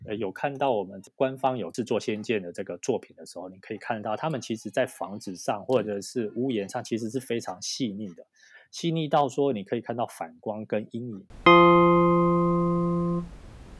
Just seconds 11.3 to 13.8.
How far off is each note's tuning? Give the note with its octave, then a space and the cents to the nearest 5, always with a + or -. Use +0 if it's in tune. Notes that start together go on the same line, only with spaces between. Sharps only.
F3 -25 C6 +0 D#6 +0